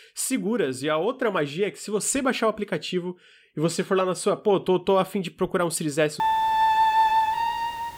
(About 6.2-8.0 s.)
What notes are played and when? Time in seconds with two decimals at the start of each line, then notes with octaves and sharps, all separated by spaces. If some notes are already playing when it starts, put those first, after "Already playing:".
Already playing: A5
7.35 A#5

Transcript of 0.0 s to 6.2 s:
seguras. E a outra magia é que se você baixar o aplicativo e você for lá na sua, pô, tô, tô afim de procurar um Series S,